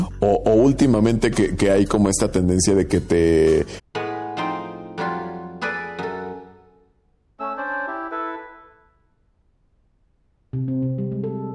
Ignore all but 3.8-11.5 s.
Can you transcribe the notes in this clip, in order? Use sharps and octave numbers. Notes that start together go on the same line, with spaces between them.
A2 G#3 B3
F3 C4 D#4 G5 C6
F2 F#3 G3 F4 C6
G#4 A4 B4 D5 G#5
F#2 A4
A3 C#4 E6
C#4 D4 C5 D5
E4 G4
E4 A4 B4
C3
C4
C3
G3
G#3
A4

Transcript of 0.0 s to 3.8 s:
o, últimamente que, hay como esta tendencia de que te,